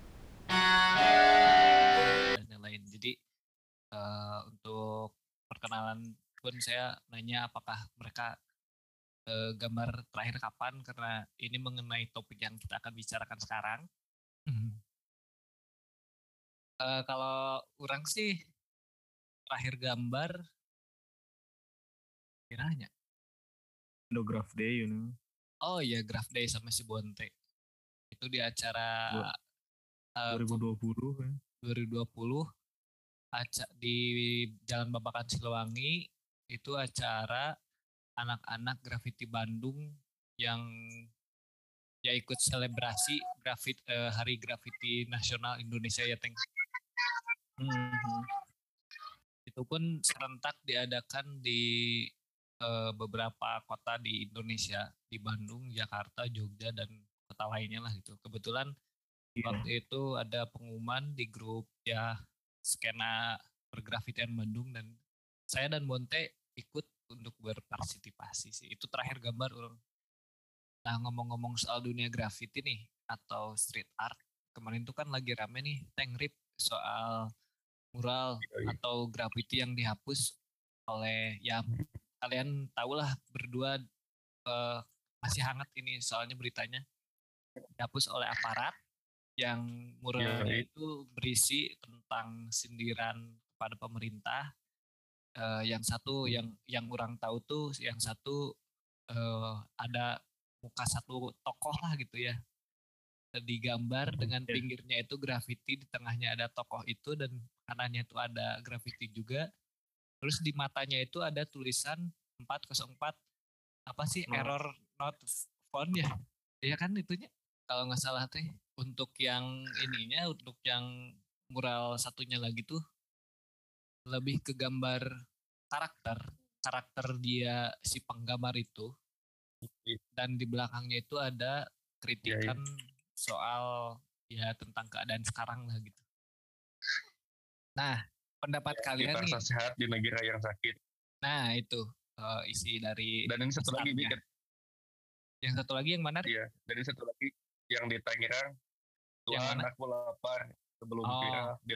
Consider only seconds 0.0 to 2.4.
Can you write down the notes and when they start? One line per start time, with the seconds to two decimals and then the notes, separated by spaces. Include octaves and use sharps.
0.50 F#3 F#5
0.96 G#3 D4 E5 F#5
1.47 G3 C4
1.93 B4